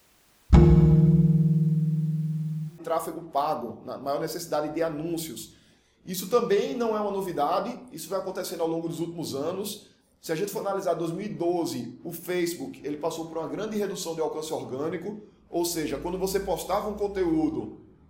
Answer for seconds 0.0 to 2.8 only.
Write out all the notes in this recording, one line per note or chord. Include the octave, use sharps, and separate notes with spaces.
D#3 F3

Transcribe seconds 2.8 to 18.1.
tráfego pago, maior necessidade de anúncios. Isso também não é uma novidade, isso vai acontecendo ao longo dos últimos anos. Se a gente for analisar 2012, o Facebook ele passou por uma grande redução de alcance orgânico, ou seja, quando você postava um conteúdo,